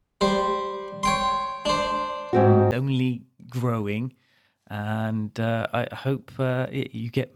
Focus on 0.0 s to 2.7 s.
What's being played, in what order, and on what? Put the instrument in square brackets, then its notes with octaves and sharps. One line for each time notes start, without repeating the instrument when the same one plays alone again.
[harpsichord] G3 C5
C#5 G5 C6
D4 C5
[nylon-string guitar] G#2 C4 F#4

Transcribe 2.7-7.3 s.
only growing, and uh, I hope uh, you get